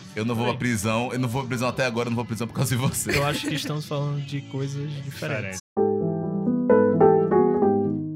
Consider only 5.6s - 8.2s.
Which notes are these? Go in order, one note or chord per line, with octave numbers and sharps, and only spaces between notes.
G#2 G4 A4
E3
G3
B3
G#2 A4 B4
E3
G4 A4
G3
F#4 G#4
B3
G#4
G#2 G4
D#3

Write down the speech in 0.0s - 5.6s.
Eu não vou pra prisão, eu não vou pra prisão até agora, eu não vou pra prisão por causa de você. Eu acho que estamos falando de coisas diferentes.